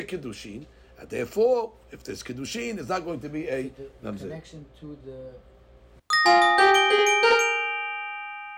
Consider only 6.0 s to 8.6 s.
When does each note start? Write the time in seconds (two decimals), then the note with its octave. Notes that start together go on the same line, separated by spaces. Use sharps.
6.10 D#6 A#6
6.25 F4 G#5
6.42 D#6 A#6
6.58 G4 G6
6.74 D7 G7
6.90 G#4 G6
7.07 D7 G7
7.23 A#4 G6
7.39 D7 F7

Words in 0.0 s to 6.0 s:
קידושין, and therefore, if there's קידושין, it's not going to be a The, the ממזר. connection to the